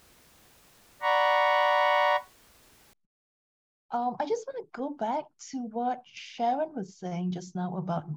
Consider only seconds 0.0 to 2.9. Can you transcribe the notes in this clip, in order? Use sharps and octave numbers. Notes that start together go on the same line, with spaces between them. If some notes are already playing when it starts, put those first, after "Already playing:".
D5 F#5 A#5 B5 C#6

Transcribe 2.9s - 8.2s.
um, I just want to go back to what Sharon was saying just now about